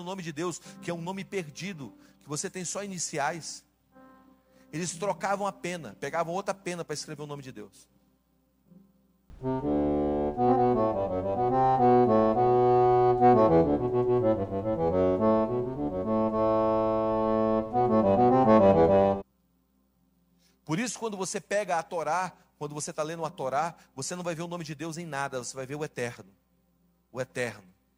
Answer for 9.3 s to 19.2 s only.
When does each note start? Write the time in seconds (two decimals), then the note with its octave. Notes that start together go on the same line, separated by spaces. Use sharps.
9.42 C3
9.61 D2 D3
10.36 B2 B3
10.47 C4
10.55 B2 B3
10.74 A2 A3
10.93 G2 G3
11.07 F#2 F#3
11.21 G2 G3
11.35 B2 B3
11.50 C3 C4
11.78 B2 B3
12.06 A2 A3
12.34 B2 B3
13.20 B2 B3
13.34 A2 A3
13.48 E2 E3
13.62 D2 D3
13.77 B2
13.90 B2
14.05 B2
14.19 A2
14.33 G2
14.47 G2
14.61 A2
14.75 E2 E3
14.89 F#2 F#3
15.18 A2 A3
15.47 B2
15.61 C3
15.74 D2 D3
15.89 F#2 F#3
16.03 A2 A3
16.31 A2 A3
17.73 B2 B3
17.87 A2 A3
18.02 G2 G3
18.16 B2 B3
18.30 C3 C4
18.44 A2 A3
18.58 G2 G3
18.72 E2 E3
18.86 G2 G3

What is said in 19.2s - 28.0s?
Por isso, quando você pega a Torá, quando você está lendo a Torá, você não vai ver o nome de Deus em nada, você vai ver o eterno. O eterno